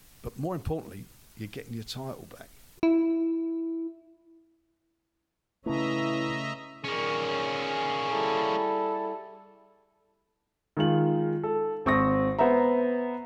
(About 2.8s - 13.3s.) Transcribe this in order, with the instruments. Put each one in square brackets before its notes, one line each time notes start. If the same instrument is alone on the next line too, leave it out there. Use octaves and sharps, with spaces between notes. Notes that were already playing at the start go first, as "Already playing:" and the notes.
[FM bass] E4
[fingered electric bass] C#3 A3 [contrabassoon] E3 [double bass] C#4 [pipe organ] D#5 E5 A#5
[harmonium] A#2 D#3 [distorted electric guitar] A#3 C#4 [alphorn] G#4
[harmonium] G3 E4 [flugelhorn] A4
[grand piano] D#3 G#3 F4 F#7
A4
G#1 C4 C#6 D#6 A#6
B3 C5 E5 A#5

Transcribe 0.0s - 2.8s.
But more importantly, you're getting your title back,